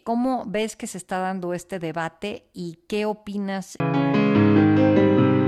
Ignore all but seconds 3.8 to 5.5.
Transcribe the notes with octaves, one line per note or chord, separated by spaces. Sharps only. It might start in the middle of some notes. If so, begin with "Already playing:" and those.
Already playing: C#3 E3
C#4
G#3
G#2
D#3
C4
G3
C3